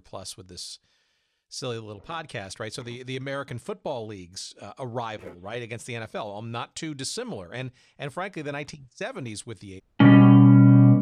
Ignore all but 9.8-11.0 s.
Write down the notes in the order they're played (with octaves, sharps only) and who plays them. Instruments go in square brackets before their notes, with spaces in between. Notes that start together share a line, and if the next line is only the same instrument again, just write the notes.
[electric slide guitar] B2 G3 C#4